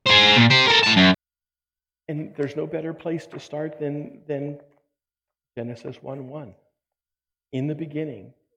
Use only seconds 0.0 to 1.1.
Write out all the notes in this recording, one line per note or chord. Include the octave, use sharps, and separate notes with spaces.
G#4 C5
A#2
G4 C5
A4 A#4
A2 A5
F#2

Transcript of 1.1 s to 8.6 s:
And there's no better place to start than, than Genesis 1 1. In the beginning,